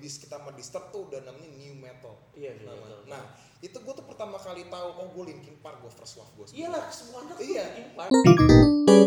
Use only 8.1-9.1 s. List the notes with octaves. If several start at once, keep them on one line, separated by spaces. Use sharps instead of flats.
C4 A#4
B2 D3 E3 G3 F4 D6
D#2 B2 D#4 D6 G#6
G#1 A#2 B3 D#4 G4
D4
G3 C#4 G#4 B4 D5